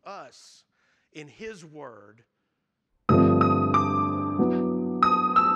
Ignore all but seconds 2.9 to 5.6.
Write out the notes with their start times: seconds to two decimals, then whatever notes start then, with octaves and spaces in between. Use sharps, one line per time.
3.09 G2 D3 F3 A3 C4 D#6
3.41 D#6
3.74 D6
4.38 F#3 B3 E4
5.03 D#6
5.36 E6